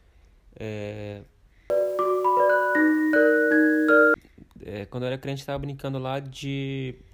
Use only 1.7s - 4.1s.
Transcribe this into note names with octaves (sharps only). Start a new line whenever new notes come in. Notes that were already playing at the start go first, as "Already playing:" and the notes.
Already playing: F#4 B4 D5
F#4 D6
B5
B4 D5
F#6
D#4 A#6
A#4 D5 F#6
D#4 G#6
A#4 D5 F6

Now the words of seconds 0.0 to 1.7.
É,